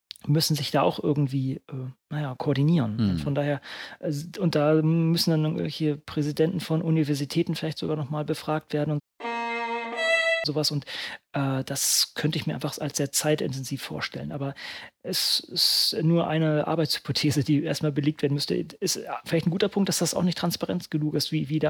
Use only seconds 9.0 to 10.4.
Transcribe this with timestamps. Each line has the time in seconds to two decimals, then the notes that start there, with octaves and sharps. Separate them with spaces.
9.22 A#3
9.95 E5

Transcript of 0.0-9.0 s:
müssen sich da auch irgendwie, äh, naja, koordinieren. Mhm. Von daher, also, und da müssen dann irgendwelche Präsidenten von Universitäten vielleicht sogar nochmal befragt werden und